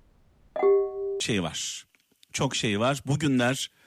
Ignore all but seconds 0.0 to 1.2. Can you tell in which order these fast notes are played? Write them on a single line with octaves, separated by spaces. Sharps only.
D#5 F#5 G4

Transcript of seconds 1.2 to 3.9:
şey var. Çok şey var. Bugünler